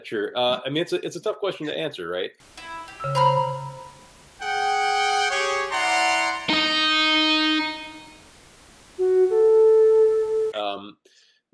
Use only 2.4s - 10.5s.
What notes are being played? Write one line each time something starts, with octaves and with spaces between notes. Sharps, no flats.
E4
G4
C#3 E6
C5 A#5 B5 F6
G#4 F#5 G5
G4 G#4 C#5
E4 D5 F#5 A#5 C6
D#4 D#5
F#4
A4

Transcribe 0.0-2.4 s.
Sure. Uh, I mean, it's a it's a tough question to answer, right?